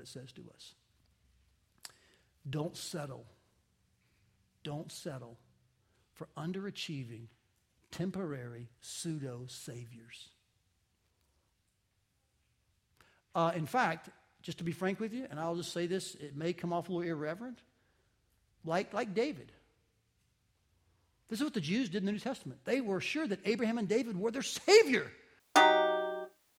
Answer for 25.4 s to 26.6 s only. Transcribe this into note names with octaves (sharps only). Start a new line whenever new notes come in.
F#3 D#4 G4